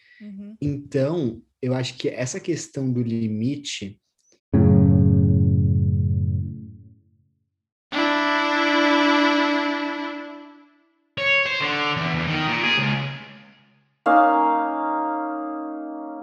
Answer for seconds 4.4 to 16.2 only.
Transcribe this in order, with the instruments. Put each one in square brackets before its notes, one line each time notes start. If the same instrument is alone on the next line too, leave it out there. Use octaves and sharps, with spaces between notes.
[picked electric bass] F#2 A2 C#3
[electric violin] D4 E4
[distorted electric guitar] C#5
C5
D3
E2
E2
D#3
A#2
G#4
C#2
[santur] A#3 C#4 D#4 F5